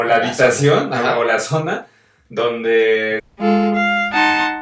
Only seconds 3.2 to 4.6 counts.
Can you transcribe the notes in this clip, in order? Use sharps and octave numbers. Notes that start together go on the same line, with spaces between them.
G#3 F4 A4
F5
D#4 F#5 A5 C6